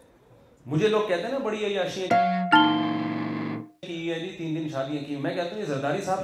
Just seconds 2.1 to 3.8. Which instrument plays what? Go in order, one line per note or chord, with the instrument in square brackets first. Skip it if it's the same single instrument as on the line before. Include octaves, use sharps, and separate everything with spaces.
[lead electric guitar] F#3 C#5 [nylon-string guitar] F5
[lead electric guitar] A#2 E3 [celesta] D#4 C6 G7 [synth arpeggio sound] A5 F6